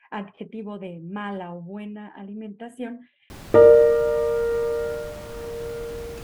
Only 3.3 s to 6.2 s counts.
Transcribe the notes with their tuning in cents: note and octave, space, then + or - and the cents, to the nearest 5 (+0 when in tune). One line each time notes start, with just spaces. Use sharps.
A#4 +0 D5 +25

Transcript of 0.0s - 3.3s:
adjetivo de mala o buena alimentación,